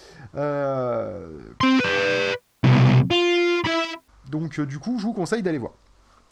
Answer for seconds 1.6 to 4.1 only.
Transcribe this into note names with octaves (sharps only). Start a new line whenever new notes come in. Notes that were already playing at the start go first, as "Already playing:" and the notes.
C4 C6
B4 D5
C2 B2
F4
E4 B5